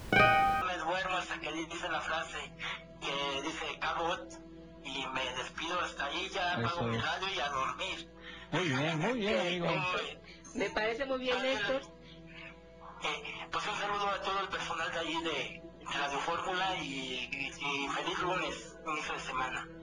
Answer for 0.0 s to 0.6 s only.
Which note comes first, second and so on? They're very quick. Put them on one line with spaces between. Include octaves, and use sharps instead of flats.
F#5 G5 D#5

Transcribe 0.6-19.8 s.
me duermo hasta que dice la frase que dice cabot y me despido hasta ahí, ya Eso apago mi radio y a dormir. Muy bien, muy bien, amigo. Eh, Me parece muy bien, Héctor. eh, pues un saludo a todo el personal de allí de Radio Fórmula y, y- y feliz lunes, inicio de semana.